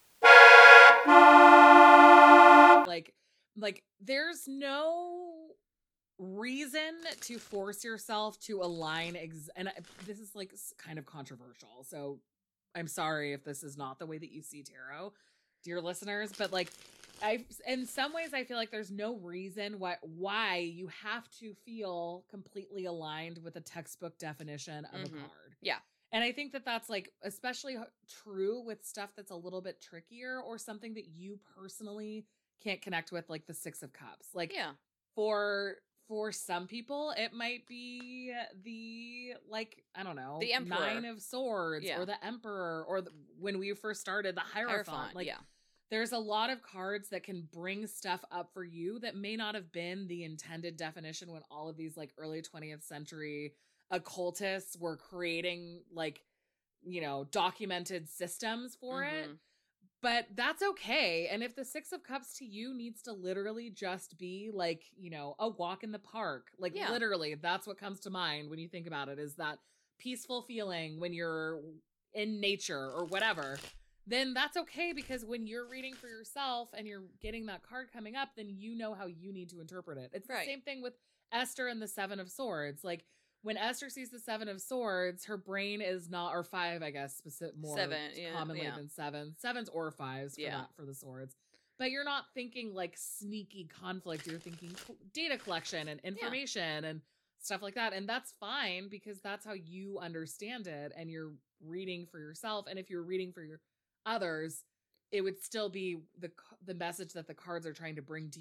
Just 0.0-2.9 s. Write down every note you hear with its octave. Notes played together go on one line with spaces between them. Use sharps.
A#4 B4 C#5 F5 F#5 G#5
D4 F4